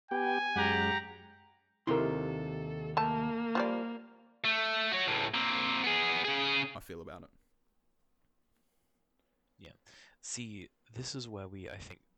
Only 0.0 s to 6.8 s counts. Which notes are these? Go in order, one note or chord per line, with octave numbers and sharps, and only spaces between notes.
B3 G4 G5 G#5
F#2 G#3 G4 F#5 A#5
D#2 C3 E4 A4 A#4 C6
A3 A#3 A5
F3 G3 D5
A3
F#4 C#5
C#2 A2
A#3 C4
B3 G#4
C#3 G#4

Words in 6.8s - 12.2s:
I feel about it. Yeah. See, this is where we, I think,